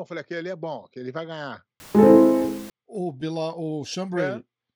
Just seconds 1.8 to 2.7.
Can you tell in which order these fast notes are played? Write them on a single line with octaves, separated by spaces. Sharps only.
G#3 A4 C4 E4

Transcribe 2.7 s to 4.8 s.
O, Bila, o Sean Brady.